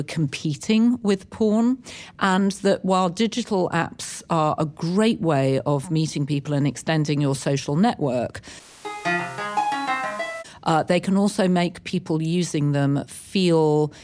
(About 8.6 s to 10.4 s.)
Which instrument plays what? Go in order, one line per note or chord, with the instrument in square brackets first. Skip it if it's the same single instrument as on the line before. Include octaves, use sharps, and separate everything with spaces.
[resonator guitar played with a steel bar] G#4
F3
C3
G#3
G#5
C#4
C4
G#3
E5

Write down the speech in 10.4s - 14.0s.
uh, they can also make people using them feel